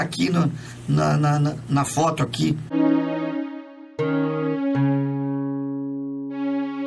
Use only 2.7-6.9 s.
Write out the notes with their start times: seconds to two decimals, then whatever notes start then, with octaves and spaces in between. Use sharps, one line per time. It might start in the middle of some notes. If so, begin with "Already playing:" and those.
Already playing: E3 C#4 D#4
3.99 D#3 C#4
4.75 C#3
6.29 C#4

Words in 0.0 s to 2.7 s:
aqui no- na, na, na foto aqui.